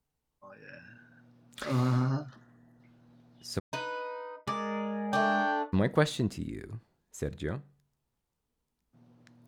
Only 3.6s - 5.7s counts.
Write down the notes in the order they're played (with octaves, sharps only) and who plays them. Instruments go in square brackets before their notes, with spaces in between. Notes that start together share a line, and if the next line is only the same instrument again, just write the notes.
[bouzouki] D#4 B4
[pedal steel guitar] G#3 G#4 A#4 [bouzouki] D5
[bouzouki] A3 D4 [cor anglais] G5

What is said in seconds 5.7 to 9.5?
my question to you, Sergio